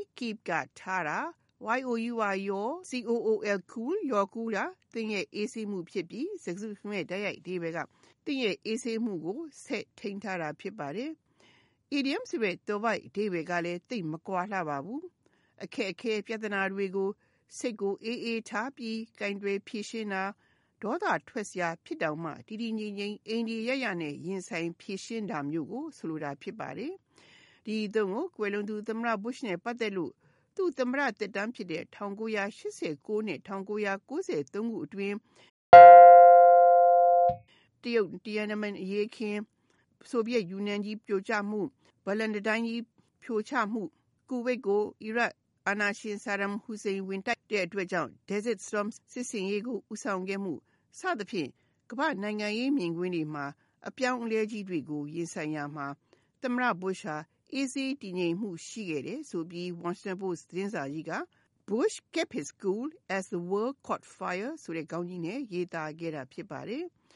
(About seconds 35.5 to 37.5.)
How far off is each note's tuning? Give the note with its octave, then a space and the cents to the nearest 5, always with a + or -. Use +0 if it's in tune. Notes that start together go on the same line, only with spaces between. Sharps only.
C5 -10 F5 +0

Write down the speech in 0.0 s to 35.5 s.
keep ကထားတာ your cool cool your cool က သင်ရဲ့အေးဆေးမှုဖြစ်ပြီးစကားစုတခုလုံးရဲ့တိုက်ရိုက်အဓိပ္ပာယ်ကသင်ရဲ့အေးဆေးမှုကိုဆက်ထိန်းထားတာဖြစ်ပါတယ်။ idiom ဆိုတဲ့သွယ်ဝိုက်အဓိပ္ပာယ်ကလည်းသိပ်မကွာလှပါဘူး။ အခက်အခဲပြဿနာတွေကိုစိတ်ကိုအေးအေးထားပြီးကင်တွယ်ဖြေရှင်းတာဒေါသထွက်စရာဖြစ်တောင်မှတည်တည်ငြိမ်ငြိမ်အိန္ဒိယရနဲ့ရင်ဆိုင်ဖြေရှင်းတာမျိုးကိုဆိုလိုတာဖြစ်ပါတယ်။ ဒီအသုံးကိုကွယ်လွန်သူသမ္မတ Bush နဲ့ပတ်သက်လို့ သူ့သမ္မတသက်တမ်းဖြစ်တဲ့1989နဲ့1993ခုအတွင်း